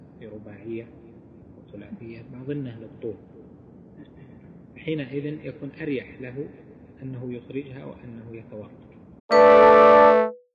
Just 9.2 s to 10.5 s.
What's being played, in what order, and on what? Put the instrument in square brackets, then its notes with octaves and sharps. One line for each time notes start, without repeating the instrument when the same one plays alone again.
[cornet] A3 [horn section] D4 A4 D5 [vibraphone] B4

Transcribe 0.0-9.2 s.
في رباعية وثلاثية مظنة للطول. حينئذ يكون أريح له أنه يخرجها وأنه يتورك